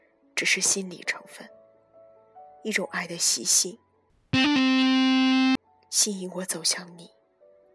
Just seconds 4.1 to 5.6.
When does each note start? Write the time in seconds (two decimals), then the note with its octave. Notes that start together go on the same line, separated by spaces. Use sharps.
4.34 C4
4.44 D4
4.56 C4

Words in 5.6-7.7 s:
吸引我走向你。